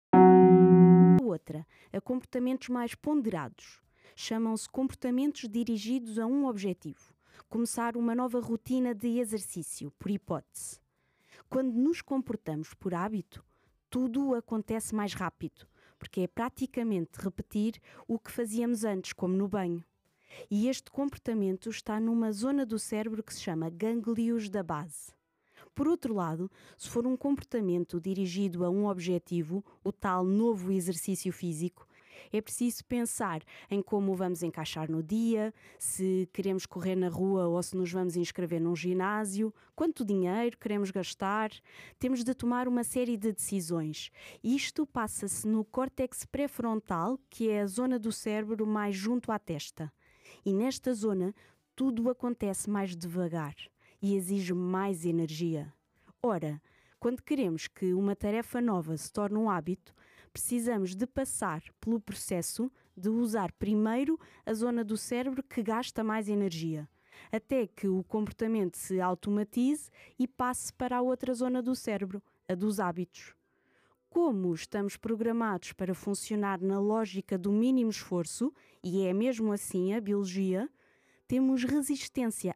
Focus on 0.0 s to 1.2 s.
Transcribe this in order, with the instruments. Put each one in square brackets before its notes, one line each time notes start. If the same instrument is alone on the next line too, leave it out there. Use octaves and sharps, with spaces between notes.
[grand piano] F#3 [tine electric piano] C4
[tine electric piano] F3
F3
C#4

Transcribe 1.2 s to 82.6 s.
outra a comportamentos mais ponderados. Chamam-se comportamentos dirigidos a um objetivo, começar uma nova rotina de exercício, por hipótese. Quando nos comportamos por hábito, tudo acontece mais rápido, porque é praticamente repetir o que fazíamos antes, como no banho. E este comportamento está numa zona do cérebro que se chama gânglios da base. Por outro lado, se for um comportamento dirigido a um objetivo, o tal novo exercício físico, é preciso pensar em como vamos encaixar no dia, se queremos correr na rua ou se nos vamos inscrever num ginásio, quanto dinheiro queremos gastar. Temos de tomar uma série de decisões. Isto passa-se no córtex pré-frontal, que é a zona do cérebro mais junto à testa. E nesta zona, tudo acontece mais devagar e exige mais energia. Ora, quando queremos que uma tarefa nova se torne um hábito, precisamos de passar pelo processo de usar primeiro a zona do cérebro que gasta mais energia, até que o comportamento se automatize e passe para a outra zona do cérebro, a dos hábitos. Como estamos programados para funcionar na lógica do mínimo esforço, e é mesmo assim a biologia, temos resistência